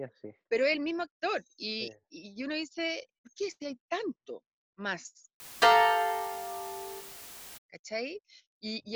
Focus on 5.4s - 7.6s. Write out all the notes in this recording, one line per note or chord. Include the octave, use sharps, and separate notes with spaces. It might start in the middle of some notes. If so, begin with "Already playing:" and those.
G4 A4 F5 A#5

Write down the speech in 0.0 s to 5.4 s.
así. pero es el mismo actor. Y, Sí. y uno dice, ¿por qué si hay tanto más?